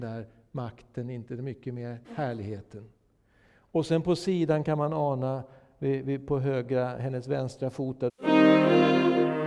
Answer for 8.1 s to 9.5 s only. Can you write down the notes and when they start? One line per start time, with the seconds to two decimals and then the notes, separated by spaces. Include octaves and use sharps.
8.24 D#3 G3 C4 D#4
8.70 F4
9.16 D#3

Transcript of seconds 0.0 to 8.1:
där makten, inte mycket med härligheten. Och sen på sidan kan man ana, på högra, hennes vänstra fot, där